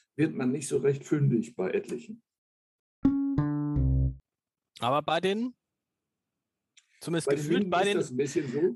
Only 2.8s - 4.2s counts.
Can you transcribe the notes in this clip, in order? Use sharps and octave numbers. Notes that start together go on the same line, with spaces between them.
C#4
D3
C2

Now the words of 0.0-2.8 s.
wird man nicht so recht fündig bei etlichen.